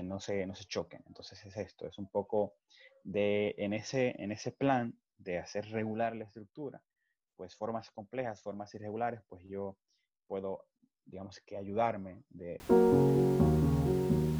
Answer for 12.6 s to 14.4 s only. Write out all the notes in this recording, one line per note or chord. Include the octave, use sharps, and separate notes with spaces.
F#3 A#3
C#3
F#3
D#2
C#3
F#3
D#2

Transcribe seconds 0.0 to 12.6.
no se, no se choquen. Entonces es esto, es un poco de, en ese, en ese plan de hacer regular la estructura, pues formas complejas, formas irregulares, pues yo puedo, digamos que ayudarme de